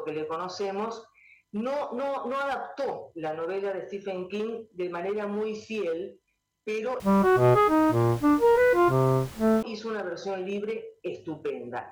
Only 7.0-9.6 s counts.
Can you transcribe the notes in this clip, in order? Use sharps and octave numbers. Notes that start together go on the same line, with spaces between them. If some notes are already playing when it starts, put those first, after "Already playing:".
G3
F#4
B2
G#4
D#4
A#2
D4
A#4
B4
F4
C3
A3